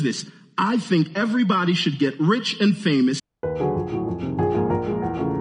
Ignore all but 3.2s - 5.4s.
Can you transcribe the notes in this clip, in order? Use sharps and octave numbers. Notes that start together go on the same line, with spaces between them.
D#2 B4
D3 F#3 G#4
A#1
A2 F#3
F2
C3 D#3
A#1 G#4
G#2 F3 A#3 G#4
A#1 A#4
A#2 F3 G#3
E2
C#3 F3 A3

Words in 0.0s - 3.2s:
this, I think everybody should get rich and famous